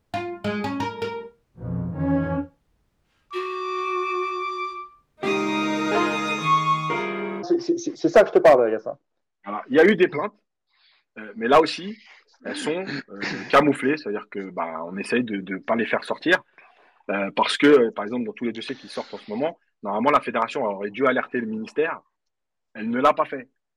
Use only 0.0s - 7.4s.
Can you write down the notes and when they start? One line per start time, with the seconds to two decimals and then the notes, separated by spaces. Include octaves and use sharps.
0.14 F4
0.44 G#3
0.64 C#4
0.80 A#4
1.02 A#4
1.58 A#1 F2 B2 F3
1.94 F2 D#3 E3 C#4
3.33 F#4 D6
5.23 C#3 G#3 A#3 D#4 G4 A#4 F5 D#6
5.91 F4 G#4
6.42 D#3 C#6
6.90 G3 E4 F4 G#4 A#4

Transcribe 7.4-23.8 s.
C'est ça que je te parle, il y a ça. Voilà. Il y a eu des plaintes, euh, mais là aussi, elles sont camouflées, c'est-à-dire que bah, on essaye de ne pas les faire sortir, parce que, par exemple, dans tous les dossiers qui sortent en ce moment, normalement, la fédération aurait dû alerter le ministère, elle ne l'a pas fait.